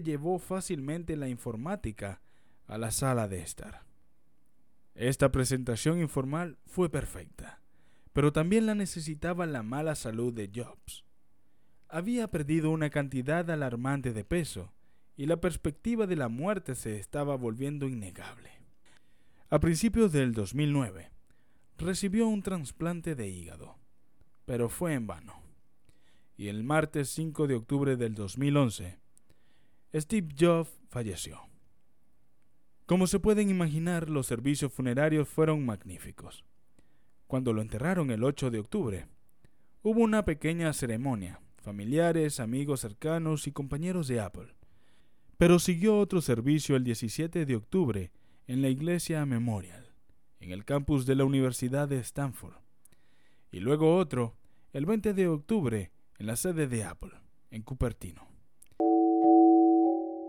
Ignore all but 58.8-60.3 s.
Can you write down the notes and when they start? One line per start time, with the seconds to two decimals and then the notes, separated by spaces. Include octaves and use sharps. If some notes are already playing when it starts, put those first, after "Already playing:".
Already playing: E4 A4 D5 F#5
59.22 E4 A4 D5 F#5
59.83 F#4 C#5 G5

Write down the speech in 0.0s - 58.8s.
llevó fácilmente la informática a la sala de estar. Esta presentación informal fue perfecta, pero también la necesitaba la mala salud de Jobs. Había perdido una cantidad alarmante de peso y la perspectiva de la muerte se estaba volviendo innegable. A principios del 2009, recibió un trasplante de hígado pero fue en vano. Y el martes 5 de octubre del 2011, Steve Jobs falleció. Como se pueden imaginar, los servicios funerarios fueron magníficos. Cuando lo enterraron el 8 de octubre, hubo una pequeña ceremonia, familiares, amigos cercanos y compañeros de Apple. Pero siguió otro servicio el 17 de octubre en la iglesia Memorial, en el campus de la Universidad de Stanford y luego otro el 20 de octubre en la sede de Apple, en Cupertino,